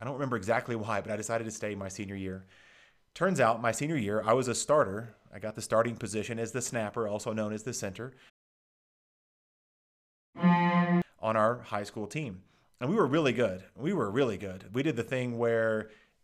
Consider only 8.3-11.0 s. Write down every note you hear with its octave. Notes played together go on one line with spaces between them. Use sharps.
F3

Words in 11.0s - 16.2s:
on our high school team. And we were really good. We were really good. We did the thing where